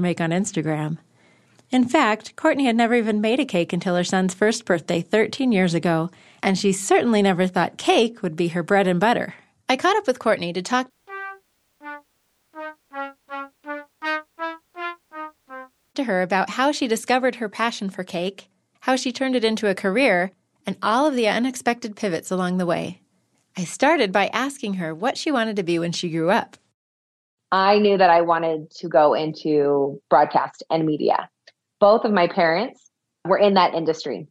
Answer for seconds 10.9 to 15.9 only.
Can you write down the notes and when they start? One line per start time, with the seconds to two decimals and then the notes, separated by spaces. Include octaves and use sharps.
11.09 G4
11.83 D4
12.56 D#4
12.93 C#4
13.30 C#4
13.66 D4
14.03 D#4
14.39 E4
14.77 F4
15.13 D#4
15.50 C4